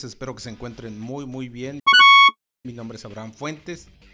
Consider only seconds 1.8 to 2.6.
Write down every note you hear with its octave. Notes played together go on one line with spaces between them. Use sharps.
C#6
F#6
C#6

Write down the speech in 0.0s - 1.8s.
Espero que se encuentren muy muy bien.